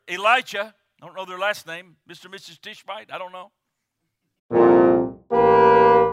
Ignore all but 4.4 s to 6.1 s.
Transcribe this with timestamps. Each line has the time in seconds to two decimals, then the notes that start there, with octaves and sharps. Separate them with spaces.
4.51 C2 F2 A#2
5.31 A1 A#3 G4 B4